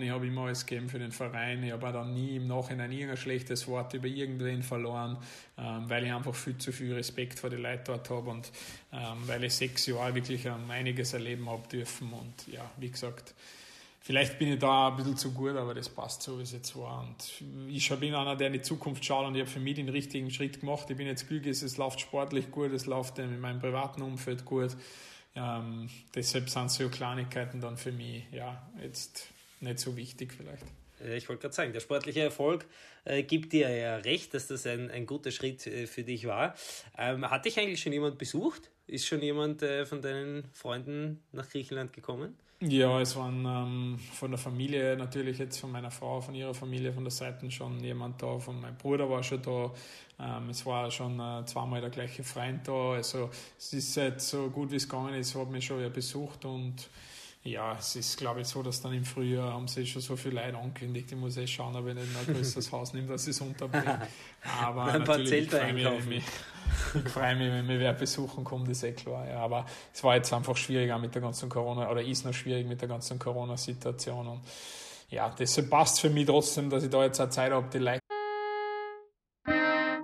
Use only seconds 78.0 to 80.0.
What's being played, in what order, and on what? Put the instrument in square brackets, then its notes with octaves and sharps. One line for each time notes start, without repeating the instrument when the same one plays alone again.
[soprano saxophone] G#4
[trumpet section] C4 [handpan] D4 D#4 [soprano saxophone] D#5